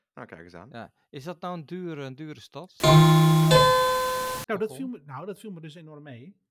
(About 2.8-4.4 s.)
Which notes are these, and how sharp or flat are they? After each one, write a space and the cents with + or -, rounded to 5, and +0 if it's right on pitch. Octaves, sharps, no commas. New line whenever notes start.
D#3 +35 F4 +0 C6 +25
C5 -40 A5 -20